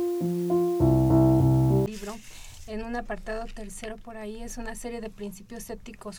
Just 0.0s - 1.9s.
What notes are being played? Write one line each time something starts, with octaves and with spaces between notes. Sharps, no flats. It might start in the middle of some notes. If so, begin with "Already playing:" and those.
Already playing: F4
F3
F4
C2
C2
C2
G3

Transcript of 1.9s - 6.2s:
libro, en un apartado tercero por ahí, es una serie de principios éticos